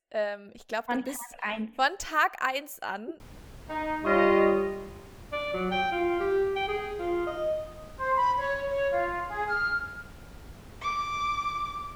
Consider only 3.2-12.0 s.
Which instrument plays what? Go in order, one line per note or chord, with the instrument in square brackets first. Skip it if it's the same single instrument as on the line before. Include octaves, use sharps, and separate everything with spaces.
[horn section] D#4
[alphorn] G3 [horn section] F4 C#5 D#5
[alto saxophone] D5
F#3
G5
F4
G4
G5
G#4
F4
D#5
[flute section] C5
B5
C#5
C#5
F4
G#4
F6
[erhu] D6